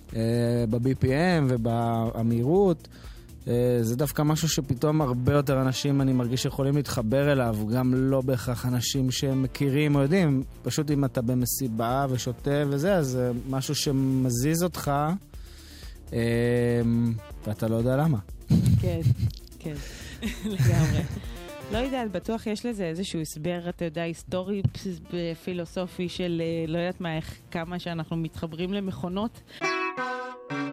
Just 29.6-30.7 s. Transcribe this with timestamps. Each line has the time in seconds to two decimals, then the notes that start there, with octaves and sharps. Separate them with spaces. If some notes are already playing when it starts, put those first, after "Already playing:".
29.61 E4 F#4
29.97 B3
30.50 C#3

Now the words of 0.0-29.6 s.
ב-BPM ובמהירות, אה, זה דווקא משהו שפתאום הרבה יותר אנשים, אני מרגיש, יכולים להתחבר אליו, גם לא בהכרח אנשים שמכירים או יודעים, פשוט אם אתה במסיבה ושותה וזה, אז זה משהו שמזיז אותך, אה, ואתה לא יודע למה. כן, כן, לגמרי. לא יודעת, בטוח יש לזה איזשהו הסבר, אתה יודע, היסטורי, פילוסופי של אה, לא יודעת מה, איך, כמה שאנחנו מתחברים למכונות